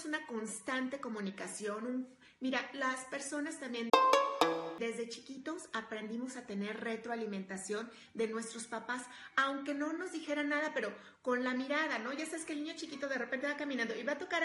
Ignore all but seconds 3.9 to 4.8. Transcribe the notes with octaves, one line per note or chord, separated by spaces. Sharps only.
C5
C#5
E3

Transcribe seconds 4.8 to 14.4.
desde chiquitos aprendimos a tener retroalimentación de nuestros papás, aunque no nos dijeran nada, pero con la mirada, ¿no? Ya sabes que el niño chiquito de repente va caminando y va a tocar